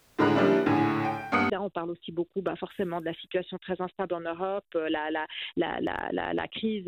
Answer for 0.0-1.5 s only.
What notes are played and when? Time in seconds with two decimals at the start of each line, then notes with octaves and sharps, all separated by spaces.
0.19 A2 D3 G#3 A#4 B5 F#6
0.35 F3 G3 A#3 C#4 D4 E4
0.66 A#1 A2 D3 G#5
1.05 G5
1.32 G2 A#3 B3 D#6 F#6 C#7